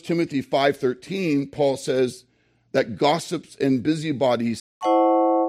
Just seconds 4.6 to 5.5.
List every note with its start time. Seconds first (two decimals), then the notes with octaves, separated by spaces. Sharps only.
4.81 E4 C5 D#5 F#5 A5 C#6